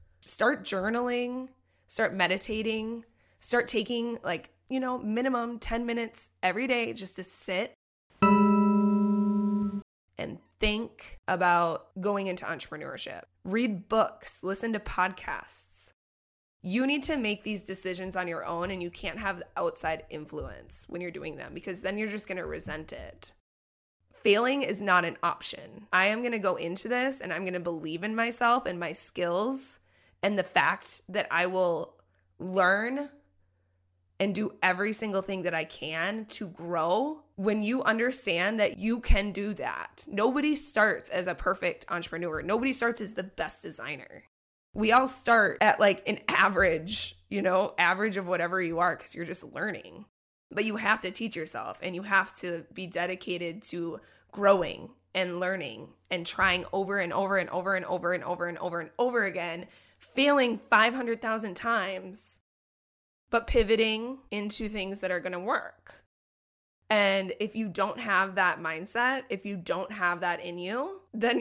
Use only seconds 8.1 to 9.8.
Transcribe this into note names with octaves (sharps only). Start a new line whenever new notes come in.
G3 G#3 B5 E6